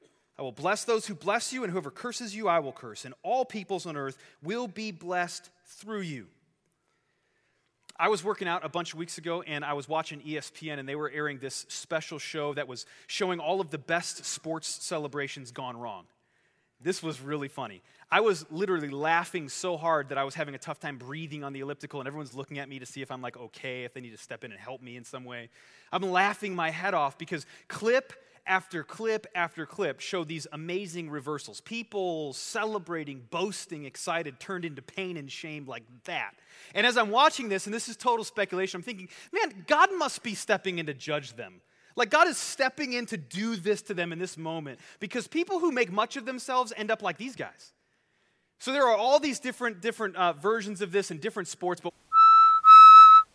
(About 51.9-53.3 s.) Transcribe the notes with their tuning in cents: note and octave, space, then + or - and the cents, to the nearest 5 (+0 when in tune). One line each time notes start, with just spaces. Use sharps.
E6 +0
E6 -25